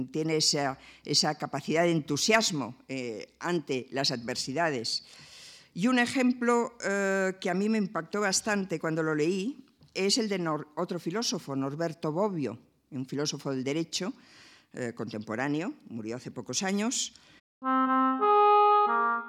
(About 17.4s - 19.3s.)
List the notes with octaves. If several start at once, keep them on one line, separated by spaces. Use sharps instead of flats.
C4
C4
G#4
A#3